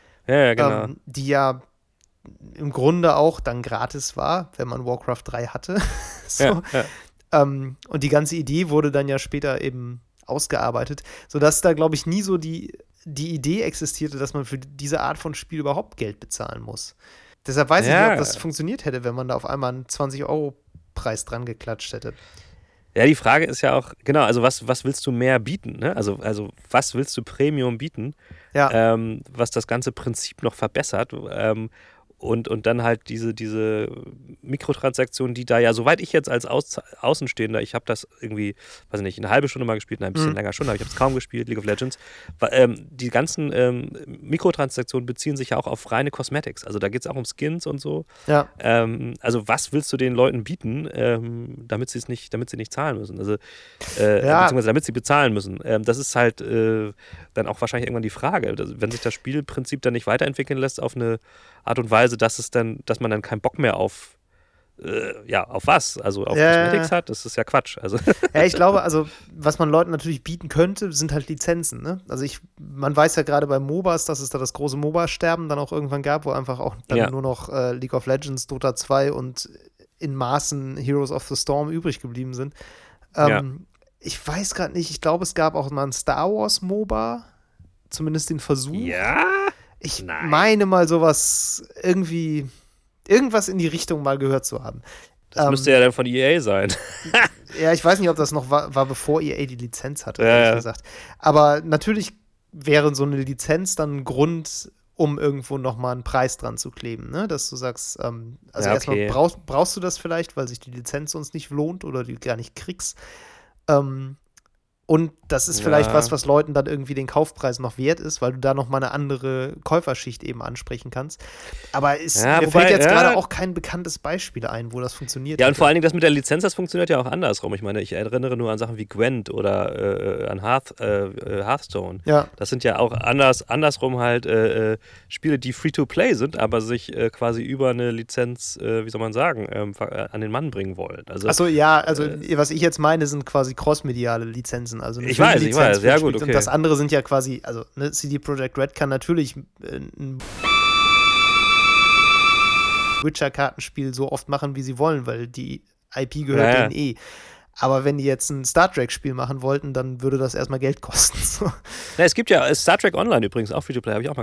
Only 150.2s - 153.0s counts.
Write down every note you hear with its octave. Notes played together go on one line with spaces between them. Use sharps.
D6 E6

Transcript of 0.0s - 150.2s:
Ja, ja, genau. ähm, die ja im Grunde auch dann gratis war, wenn man Warcraft 3 hatte. so. ja, ja. ähm, und die ganze Idee wurde dann ja später eben ausgearbeitet, sodass da, glaube ich, nie so die, die Idee existierte, dass man für diese Art von Spiel überhaupt Geld bezahlen muss. Deshalb weiß ich Ja. nicht, ob das funktioniert hätte, wenn man da auf einmal einen 20-Euro-Preis dran geklatscht hätte. Ja, die Frage ist ja auch, genau, also was, was willst du mehr bieten? Ne? Also, also was willst du Premium bieten, Ja, ähm, was das ganze Prinzip noch verbessert? Ähm, und, und dann halt diese, diese Mikrotransaktionen, die da ja, soweit ich jetzt als Aus, Außenstehender, ich habe das irgendwie, weiß ich nicht, eine halbe Stunde mal gespielt, nein, ein bisschen Mhm. länger schon, aber ich habe es kaum gespielt, League of Legends. Ähm, die ganzen ähm, Mikrotransaktionen beziehen sich ja auch auf reine Cosmetics. Also da geht es auch um Skins und so. ja. Ähm, also was willst du den Leuten bieten, ähm, damit sie es nicht, damit sie nicht zahlen müssen? Also äh, Ja. beziehungsweise damit sie bezahlen müssen. Ähm, das ist halt äh, dann auch wahrscheinlich irgendwann die Frage, wenn sich das Spielprinzip dann nicht weiterentwickeln lässt auf eine Art und Weise, dass es dann, dass man dann keinen Bock mehr auf äh, ja, auf was? Also auf Ja. Cosmetics hat, das ist ja Quatsch. Also Ja, ich glaube, also, was man Leuten natürlich bieten könnte, sind halt Lizenzen. Ne? Also, ich, man weiß ja gerade bei MOBAs, dass es da das große MOBA-Sterben dann auch irgendwann gab, wo einfach auch dann Ja. nur noch äh, League of Legends, Dota 2 und in Maßen Heroes of the Storm übrig geblieben sind. Ähm, Ich weiß gerade nicht, ich glaube, es gab auch mal ein Star Wars MOBA, zumindest den Versuch. ja. Ich Nein. meine mal sowas irgendwie, irgendwas in die Richtung mal gehört zu haben. Das Ähm, müsste ja dann von EA sein. Ja, ich weiß nicht, ob das noch war, war bevor EA die Lizenz hatte, Ja, ehrlich ja. gesagt. Aber natürlich wäre so eine Lizenz dann ein Grund, um irgendwo nochmal einen Preis dran zu kleben, ne? Dass du sagst, ähm, also Ja, erstmal okay. brauchst, brauchst du das vielleicht, weil sich die Lizenz sonst nicht lohnt oder die gar nicht kriegst. Ähm, und das ist vielleicht ja. was, was Leuten dann irgendwie den Kaufpreis noch wert ist, weil du da noch mal eine andere Käuferschicht eben ansprechen kannst. Aber es, ja, mir wobei, fällt jetzt ja. gerade auch kein bekanntes Beispiel ein, wo das funktioniert. Ja, und vor allen Dingen das mit der Lizenz, das funktioniert ja auch andersrum. Ich meine, ich erinnere nur an Sachen wie Gwent oder äh, an Hearth, äh, äh Hearthstone. Ja. Das sind ja auch anders, andersrum halt äh, äh Spiele, die Free-to-Play sind, aber sich äh, quasi über eine Lizenz, wie soll man sagen, ähm, an den Mann bringen wollen. Also, Achso, ja, also was ich jetzt meine, sind quasi crossmediale Lizenzen. Also ich weiß, ich weiß, ja gut, okay. Und das andere sind ja quasi, also ne, CD Projekt Red kann natürlich äh, ein